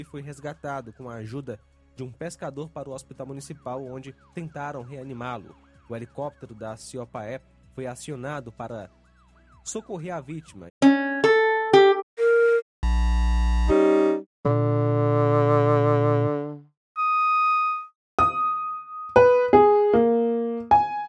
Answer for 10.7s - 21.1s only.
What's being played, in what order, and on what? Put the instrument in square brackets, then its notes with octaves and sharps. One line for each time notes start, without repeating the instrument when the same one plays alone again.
[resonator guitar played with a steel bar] C#4
A4
G4
[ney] A#4
[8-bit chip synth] A#1
[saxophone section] G3 C#4 D#4
[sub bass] A#2 [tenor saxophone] D3
[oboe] D#6
[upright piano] D#6
B4
G#4
A#3
G#5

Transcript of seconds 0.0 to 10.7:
foi resgatado com a ajuda de um pescador para o hospital municipal, onde tentaram reanimá-lo. O helicóptero da Ciopaé foi acionado para socorrer a vítima